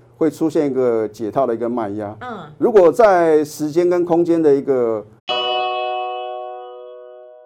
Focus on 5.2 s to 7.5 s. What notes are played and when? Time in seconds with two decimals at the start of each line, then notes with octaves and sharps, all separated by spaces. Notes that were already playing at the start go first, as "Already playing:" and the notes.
5.29 F#4 B4 D#5 F#5